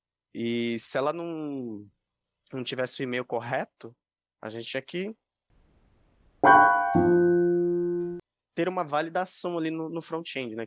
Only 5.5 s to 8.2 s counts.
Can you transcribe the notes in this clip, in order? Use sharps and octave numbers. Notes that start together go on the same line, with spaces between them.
F5 G5 B5 C#6 F#6 G6
F3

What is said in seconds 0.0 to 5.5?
E se ela não não tivesse o e-mail correto, a gente tinha que